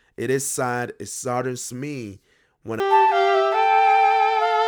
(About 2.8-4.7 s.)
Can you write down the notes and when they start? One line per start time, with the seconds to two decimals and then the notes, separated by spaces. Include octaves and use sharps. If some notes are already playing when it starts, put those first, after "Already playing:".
Already playing: G4
2.91 A5
3.12 G4 F5
3.34 E5
3.55 A4 G5
4.41 F5